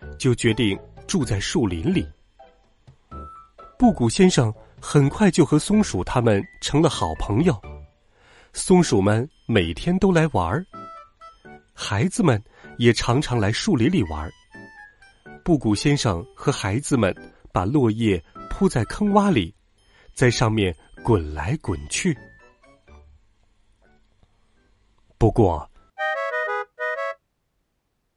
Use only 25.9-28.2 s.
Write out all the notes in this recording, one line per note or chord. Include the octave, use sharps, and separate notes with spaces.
D#5 G5
C#5 E5
B4 D#5
G#4 B4
B4 D#5
C#5 E5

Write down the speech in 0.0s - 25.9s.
就决定住在树林里。布谷先生很快就和松鼠他们成了好朋友，松鼠们每天都来玩儿，孩子们也常常来树林里玩儿。布谷先生和孩子们把落叶铺在坑洼里，在上面滚来滚去。不过，